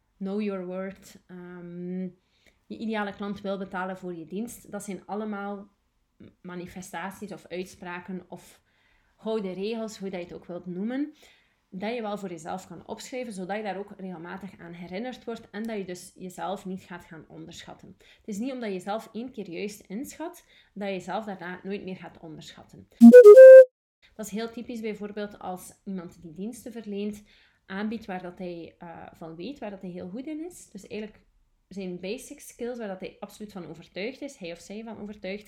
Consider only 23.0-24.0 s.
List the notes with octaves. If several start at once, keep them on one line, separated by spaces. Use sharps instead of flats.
A#3
B4
G#4
C5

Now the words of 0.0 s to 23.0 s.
know your worth, um, je ideale klant wil betalen voor je dienst. Dat zijn allemaal manifestaties of uitspraken of gouden regels, hoe dat je het ook wilt noemen, dat je wel voor jezelf kan opschrijven, zodat je daar ook regelmatig aan herinnerd wordt en dat je dus jezelf niet gaat gaan onderschatten. Het is niet omdat je jezelf één keer juist inschat, dat je jezelf daarna nooit meer gaat onderschatten.